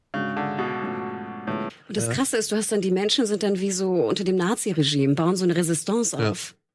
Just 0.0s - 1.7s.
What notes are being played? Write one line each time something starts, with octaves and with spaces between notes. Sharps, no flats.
G#2 C#3 G#3 D4 F#4
D3
B2
G#2 F3 A3 C#4 F#4
A2 D3 F3 G#3 B3